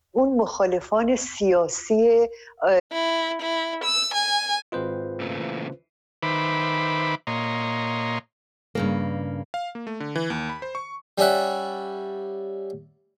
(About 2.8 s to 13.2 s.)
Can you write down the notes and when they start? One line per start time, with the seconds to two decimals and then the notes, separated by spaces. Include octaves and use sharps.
2.92 E4
3.42 E4
3.84 E6
4.14 G#5
4.72 G#1 C4 F4 B4 C5 D#5
5.20 A#2 C#3 A3
5.39 E3
6.23 D#3 B4 C5 E5 B5 D6
7.27 A#2 C#5 D#5 A#5 C6
8.75 G2 C#3 A#3
9.54 F5
9.75 A#3
9.87 A3
10.00 D3
10.15 E3
10.30 D#2
10.49 B5
10.62 C5
10.75 C#6
11.18 G3 C#4 D5 E5 F#5